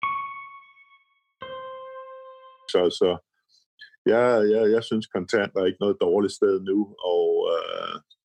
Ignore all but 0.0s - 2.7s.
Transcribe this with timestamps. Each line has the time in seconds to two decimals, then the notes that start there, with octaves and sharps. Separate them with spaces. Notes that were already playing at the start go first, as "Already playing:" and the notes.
0.03 C#6
1.42 C5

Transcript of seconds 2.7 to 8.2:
Så, så jeg, jeg, jeg synes kontant er ikke noget dårligt sted nu, og øh,